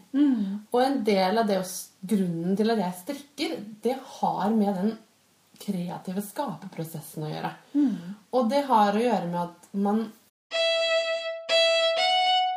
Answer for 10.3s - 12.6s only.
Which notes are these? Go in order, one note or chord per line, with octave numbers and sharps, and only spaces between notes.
E5
E5
F#5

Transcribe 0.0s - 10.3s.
Mm. Og en del av det, grunnen til at jeg strikker, det har med den kreative skaperprosessen å gjøre. Mm. Og det har å gjøre med at man